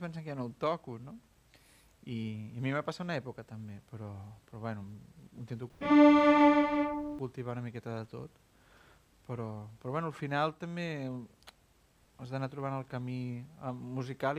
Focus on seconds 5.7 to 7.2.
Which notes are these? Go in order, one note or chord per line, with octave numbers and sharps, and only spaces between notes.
D4